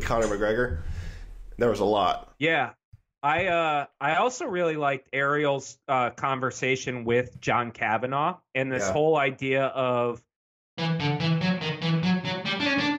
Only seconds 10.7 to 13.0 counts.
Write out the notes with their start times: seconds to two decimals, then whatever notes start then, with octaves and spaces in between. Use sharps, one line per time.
10.79 E3
11.00 D3
11.20 E3
11.41 F#3
11.62 D#3
11.82 E3
12.03 F#3
12.25 F#3
12.45 G3
12.60 D4
12.66 C#4
12.78 D4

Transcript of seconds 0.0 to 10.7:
Conor McGregor. There was a lot. Yeah, I uh I also really liked Ariel's uh, conversation with John Kavanagh and this yeah. whole idea of